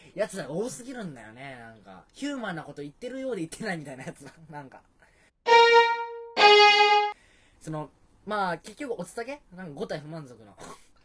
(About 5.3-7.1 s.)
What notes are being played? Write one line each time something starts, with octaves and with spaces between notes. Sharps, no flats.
A#4
G#4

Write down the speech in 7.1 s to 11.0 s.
その、まあ、結局、おつたけ？なんか5体不満足の。